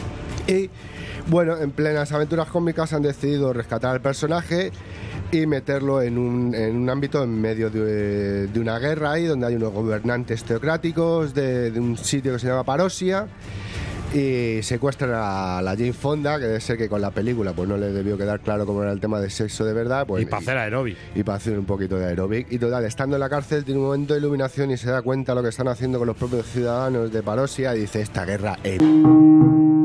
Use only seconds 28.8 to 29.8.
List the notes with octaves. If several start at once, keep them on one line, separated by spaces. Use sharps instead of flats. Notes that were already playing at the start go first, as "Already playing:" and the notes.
Already playing: D#3
D#3
D#3